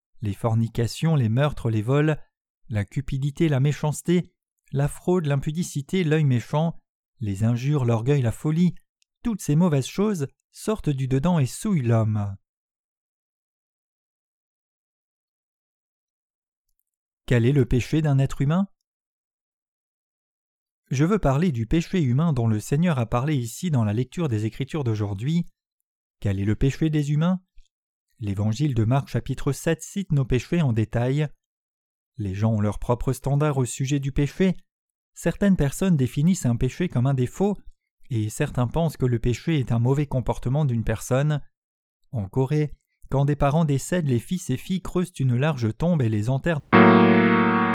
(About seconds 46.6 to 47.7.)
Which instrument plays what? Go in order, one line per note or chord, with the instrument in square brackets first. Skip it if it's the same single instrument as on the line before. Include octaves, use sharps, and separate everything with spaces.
[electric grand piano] A2 F#3 A#3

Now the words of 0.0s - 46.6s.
les fornications, les meurtres, les vols, la cupidité, la méchanceté, la fraude, l'impudicité, l'œil méchant, les injures, l'orgueil, la folie, toutes ces mauvaises choses sortent du dedans et souillent l'homme. Quel est le péché d'un être humain? Je veux parler du péché humain dont le Seigneur a parlé ici dans la lecture des Écritures d'aujourd'hui. Quel est le péché des humains? L'évangile de Marc chapitre 7 cite nos péchés en détail. Les gens ont leur propre standard au sujet du péché. Certaines personnes définissent un péché comme un défaut, et certains pensent que le péché est un mauvais comportement d'une personne. En Corée, quand des parents décèdent, les fils et filles creusent une large tombe et les enterrent